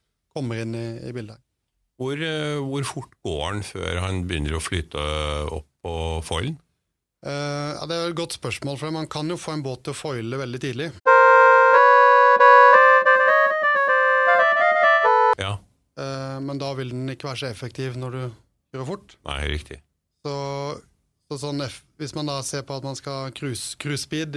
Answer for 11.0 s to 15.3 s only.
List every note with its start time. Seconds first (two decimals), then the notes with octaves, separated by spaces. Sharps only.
11.06 A#4 C5
11.73 B4 C#5
12.40 B4 C#5
12.72 C5 D5
13.05 C5 D5
13.19 D5
13.27 C#5 D#5
13.50 D#5
13.63 D5
13.75 C#5
13.88 C5 D5
14.27 F5
14.38 D5 E5
14.56 E5
14.60 D#5 F5
14.75 F5
14.82 D5 E5
15.04 A4 B4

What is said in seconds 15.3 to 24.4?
Ja, Uh, men da vil den ikke være så effektiv når du kjører fort. nei, riktig. Så, Så sånn, F- hvis man da ser på at man skal ha cruise, cruise speed